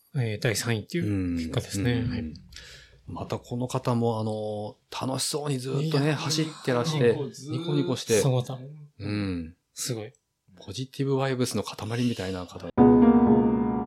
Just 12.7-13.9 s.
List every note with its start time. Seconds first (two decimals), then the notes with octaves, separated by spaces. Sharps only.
12.77 C#2 B2 G#3 B3
13.02 A#3
13.26 C#2 B2 G#3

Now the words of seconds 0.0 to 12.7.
えー第3位っていううん結果ですね。うんはいまたこの方も、あの、楽しそうにずっとね、走ってらして、ニコニコしてす、ごかった。うん。すごい。ポジティブバイブスの塊みたいな方。